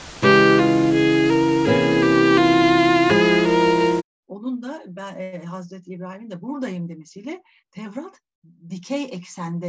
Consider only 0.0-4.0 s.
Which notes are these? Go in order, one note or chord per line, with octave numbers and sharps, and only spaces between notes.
C#3 E3 G#3 G4
F4
G#4
A#4
C3 E3 A#3 C#4 G#4
G4
F4
F3 G#3 E4 G#4
A#4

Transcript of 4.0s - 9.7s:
onun da ben, e, Hazreti İbrahim'in de buradayım demesiyle Tevrat dikey eksende